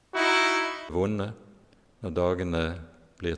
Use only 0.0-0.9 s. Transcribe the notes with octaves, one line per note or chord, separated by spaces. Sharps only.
D#4 E4 F#4